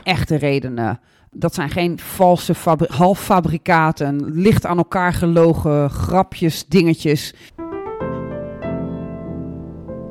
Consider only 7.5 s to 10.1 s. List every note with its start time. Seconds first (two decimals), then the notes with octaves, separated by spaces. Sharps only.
7.58 E4
7.72 G4
7.86 A4
8.00 E2 C3 A3 C4 C5
8.31 D5
8.62 E2 C3 A3 C4 E5
9.26 E2 C3 A3 C4
9.88 C3 A3 C4 C5